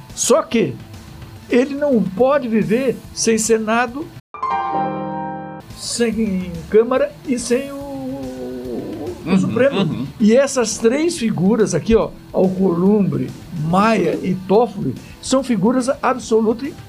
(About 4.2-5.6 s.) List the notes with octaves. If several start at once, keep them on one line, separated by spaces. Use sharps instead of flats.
D6
C6
F2 G5 A#5
D#3 G3 C4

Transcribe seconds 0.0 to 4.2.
Só que ele não pode viver sem Senado,